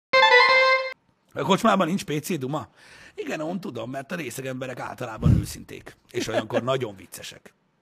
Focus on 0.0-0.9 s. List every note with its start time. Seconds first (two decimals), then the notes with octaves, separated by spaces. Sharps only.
0.13 C5
0.22 A5
0.31 B4
0.40 C6
0.49 C5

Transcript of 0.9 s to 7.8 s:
A kocsmában nincs PC duma? Igen, on tudom, mert a részeg emberek általában őszinték. És olyankor nagyon viccesek.